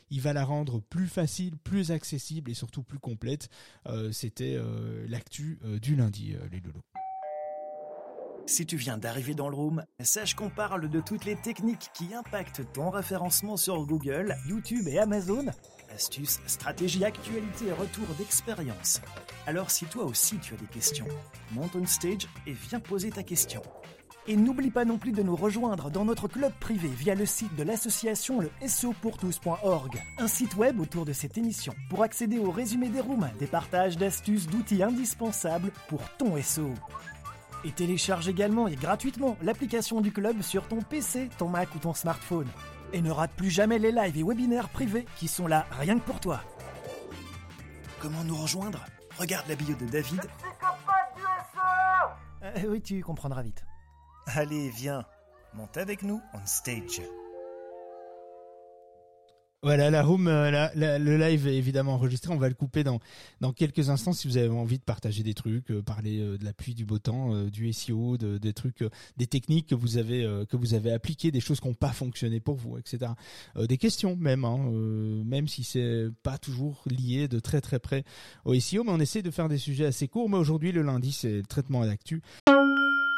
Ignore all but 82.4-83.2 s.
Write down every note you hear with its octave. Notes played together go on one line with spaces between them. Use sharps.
C#4 F6
F6